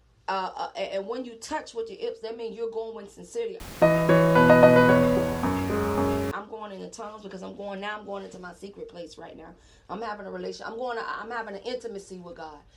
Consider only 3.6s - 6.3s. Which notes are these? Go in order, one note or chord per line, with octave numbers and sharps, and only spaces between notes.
E3 D#5
E3 C#5
B2 B4
D#5
B2 D#5
B4
E2 C#5
E2
F#2
G#3
F#2